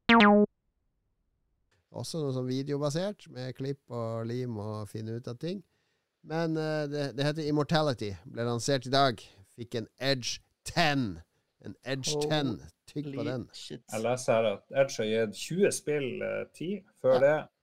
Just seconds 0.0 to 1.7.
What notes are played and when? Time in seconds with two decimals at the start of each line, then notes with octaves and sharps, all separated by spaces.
0.09 A#3
0.20 G#3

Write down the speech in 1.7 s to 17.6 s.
Også noe sånn videobasert, med klipp og lim og finne ut av ting. Men eh, det, det heter Immortality. Ble lansert i dag. Fikk en Edge 10. En Edge 10. Tygg på den. Shit. Jeg leser her at Edge har gitt 20 spill eh, tid før det.